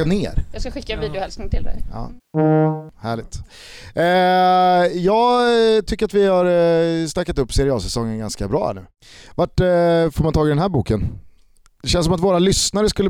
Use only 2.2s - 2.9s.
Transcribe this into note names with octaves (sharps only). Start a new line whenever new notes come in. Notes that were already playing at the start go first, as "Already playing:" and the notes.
D#3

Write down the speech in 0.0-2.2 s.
ner. Jag ska skicka en Ja. videohälsning till dig. Ja,